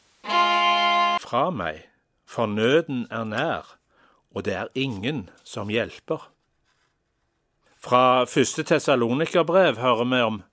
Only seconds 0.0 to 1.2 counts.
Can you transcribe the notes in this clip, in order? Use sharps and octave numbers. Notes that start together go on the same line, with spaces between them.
G#3 F4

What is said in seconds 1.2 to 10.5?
fra meg, for nøden er nær, og det er ingen som hjelper. Fra første Tessalonikerbrev hører vi om